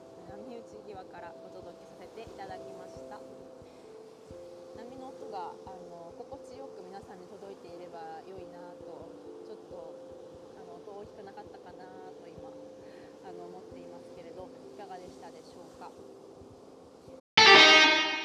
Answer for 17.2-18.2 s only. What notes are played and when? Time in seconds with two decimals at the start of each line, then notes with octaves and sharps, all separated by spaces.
17.38 A4
17.47 G4
17.55 D#4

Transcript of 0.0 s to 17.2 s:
でしたでしょうか？